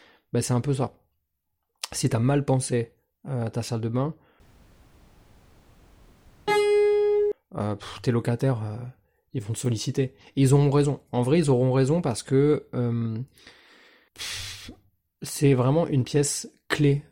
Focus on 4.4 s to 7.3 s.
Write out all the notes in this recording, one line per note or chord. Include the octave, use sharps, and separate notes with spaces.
G#4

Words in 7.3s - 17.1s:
euh, tes locataires, euh, ils vont te solliciter. Ils auront raison. En vrai, ils auront raison parce que c'est vraiment une pièce clé.